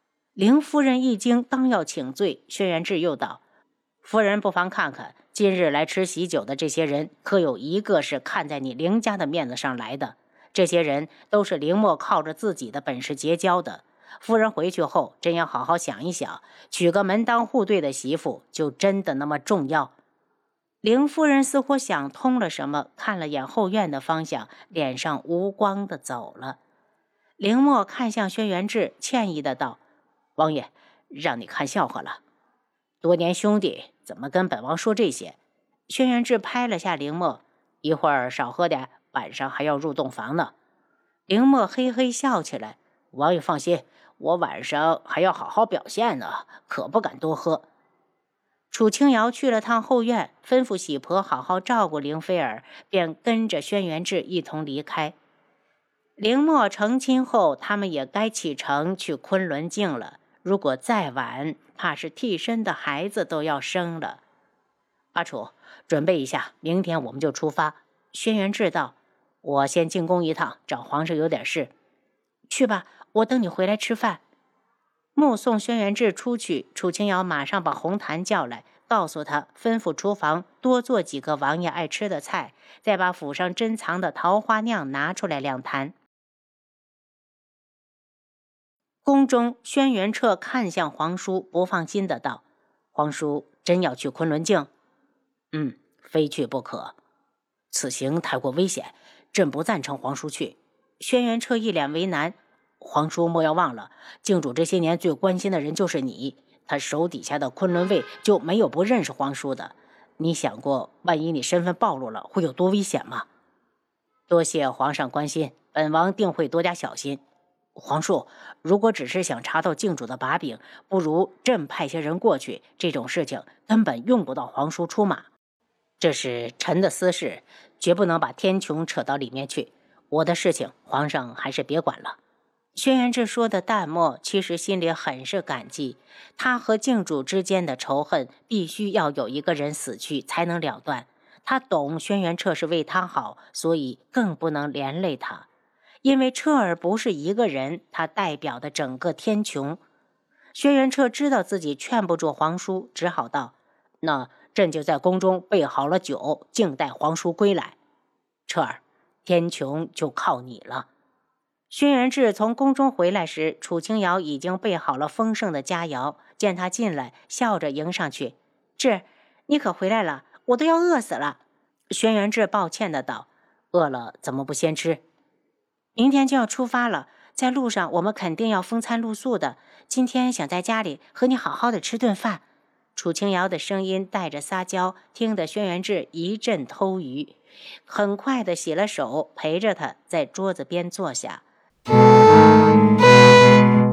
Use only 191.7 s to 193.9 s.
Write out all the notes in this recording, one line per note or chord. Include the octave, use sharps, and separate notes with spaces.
B2 G#3 A4
G#2 D#3 A3
A2 G#3
B2 G#3 B4
B2 G#3